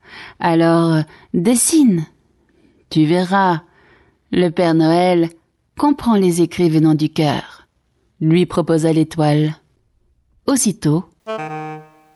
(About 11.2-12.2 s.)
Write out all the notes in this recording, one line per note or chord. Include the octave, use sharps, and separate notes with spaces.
A3
D#3
D#3